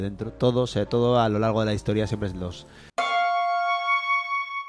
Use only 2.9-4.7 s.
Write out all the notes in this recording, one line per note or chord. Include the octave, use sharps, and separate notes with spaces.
F5 C#6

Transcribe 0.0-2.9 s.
dentro. Todo, se- todo a lo largo de la historia siempre es los...